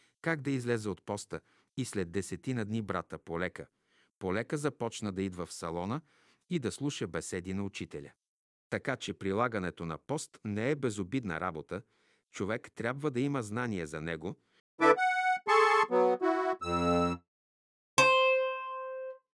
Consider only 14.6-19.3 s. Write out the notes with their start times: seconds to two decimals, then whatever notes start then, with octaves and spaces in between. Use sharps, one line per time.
14.81 D3 E4 A4 B4 E5 D6
14.97 F#5
15.48 G#4 A4 A5 C6 C#6
15.91 F#3 B3
16.22 E4 F#4
16.62 F2 E6
17.98 C5